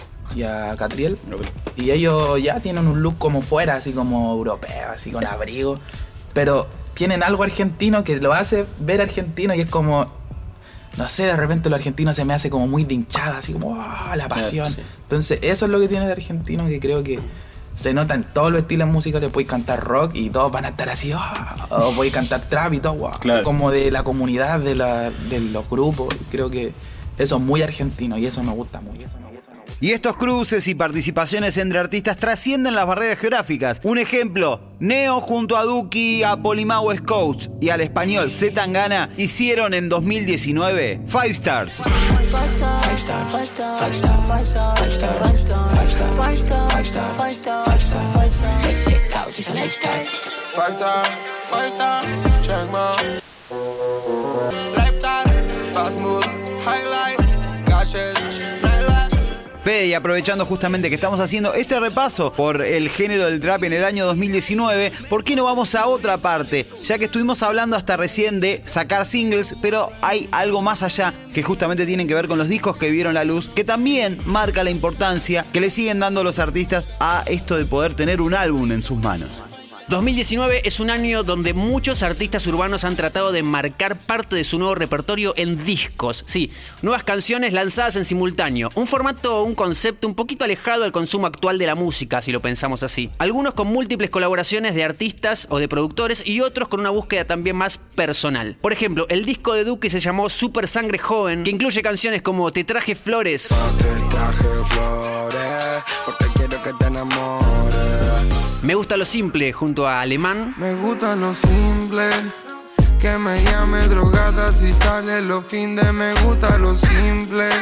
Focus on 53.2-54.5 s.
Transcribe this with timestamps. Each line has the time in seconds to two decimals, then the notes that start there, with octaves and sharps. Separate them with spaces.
53.51 B2
53.79 B2
54.06 A#2
54.23 C#3
54.34 B2